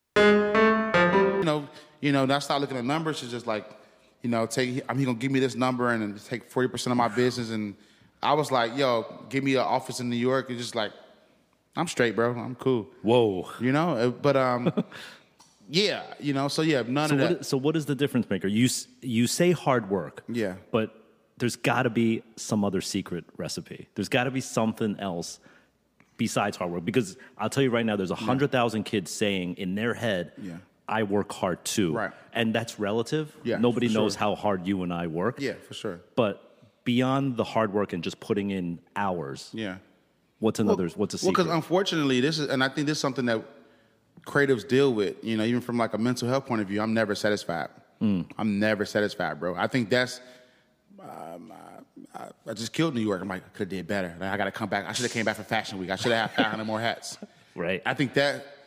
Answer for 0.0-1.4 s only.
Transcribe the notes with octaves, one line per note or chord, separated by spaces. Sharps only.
G#3
A3
F3
G3